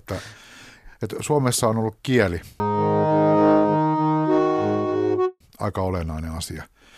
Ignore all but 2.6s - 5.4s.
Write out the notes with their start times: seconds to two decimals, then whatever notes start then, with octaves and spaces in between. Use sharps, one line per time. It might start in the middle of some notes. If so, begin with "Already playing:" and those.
Already playing: G#2 D#4
2.77 D#3
3.07 G#2
3.37 D#3
3.68 D#3
3.97 D#3
4.28 D#3 F#4
4.58 G#2
4.88 G#2
5.17 F#4